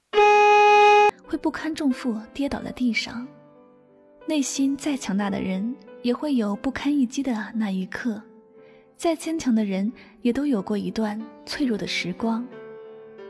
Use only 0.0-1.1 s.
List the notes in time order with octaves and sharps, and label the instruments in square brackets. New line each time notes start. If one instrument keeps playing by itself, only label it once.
[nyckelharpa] G#4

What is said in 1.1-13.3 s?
会不堪重负跌倒在地上。内心再强大的人，也会有不堪一击的那一刻；再坚强的人，也都有过一段脆弱的时光。